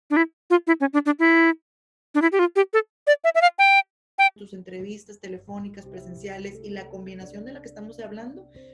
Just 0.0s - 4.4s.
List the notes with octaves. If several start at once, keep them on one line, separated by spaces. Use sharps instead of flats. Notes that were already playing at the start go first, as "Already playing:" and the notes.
D4
E4
F4
E4
C#4
D4
D4
E4
D4
E4
G4
F4
G4
A4
D5
E5
E5
F5
G5
G5